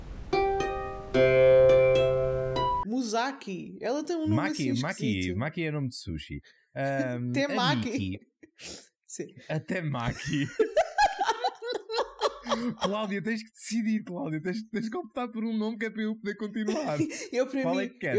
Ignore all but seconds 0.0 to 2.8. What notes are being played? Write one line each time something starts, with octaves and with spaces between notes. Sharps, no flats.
G4
D#5
C3
D5
E5
B5